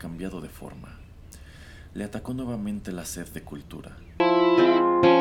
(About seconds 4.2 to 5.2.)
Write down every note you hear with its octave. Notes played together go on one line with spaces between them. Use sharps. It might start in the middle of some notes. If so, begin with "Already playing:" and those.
Already playing: F3 E4
G#3 C4 F4
F3 C#4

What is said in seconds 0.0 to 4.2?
cambiado de forma. Le atacó nuevamente la sed de cultura,